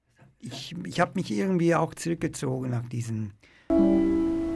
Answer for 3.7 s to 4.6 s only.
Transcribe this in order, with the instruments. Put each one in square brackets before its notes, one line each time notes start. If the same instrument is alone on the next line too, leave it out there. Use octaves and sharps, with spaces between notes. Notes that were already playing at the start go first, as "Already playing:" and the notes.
Already playing: [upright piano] C#4 E4
[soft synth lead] G3